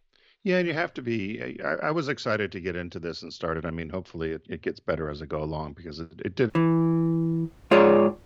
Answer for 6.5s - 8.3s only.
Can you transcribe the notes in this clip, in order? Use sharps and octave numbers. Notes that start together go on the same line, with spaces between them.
E3
G#2 F4 G#4 C#5 D5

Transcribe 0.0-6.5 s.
Yeah, and you have to be. I, I was excited to get into this and started. I mean, hopefully it, it gets better as I go along because it, it did